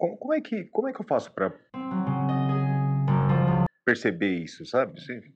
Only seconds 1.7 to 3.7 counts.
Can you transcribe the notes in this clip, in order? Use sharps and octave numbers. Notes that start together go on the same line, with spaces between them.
C4
F#3
C#3
D#5
G#4
F#1
F3
C#2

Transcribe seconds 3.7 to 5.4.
perceber isso, sabe? Sim.